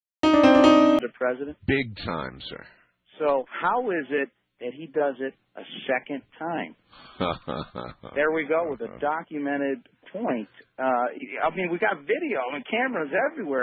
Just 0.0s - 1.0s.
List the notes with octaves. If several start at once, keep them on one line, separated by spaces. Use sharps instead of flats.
D#4
D4
C4
D4
D#4